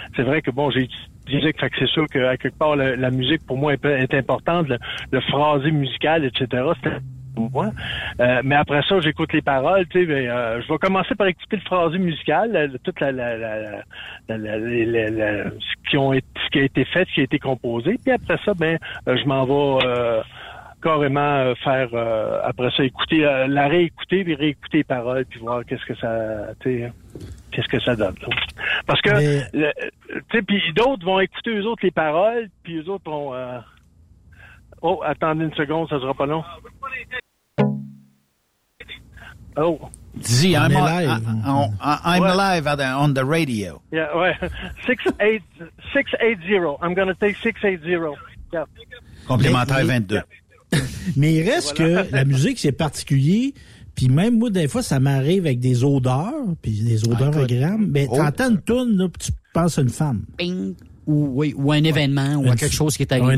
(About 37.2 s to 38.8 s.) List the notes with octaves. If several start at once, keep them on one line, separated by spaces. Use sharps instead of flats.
C#3 G#3 B3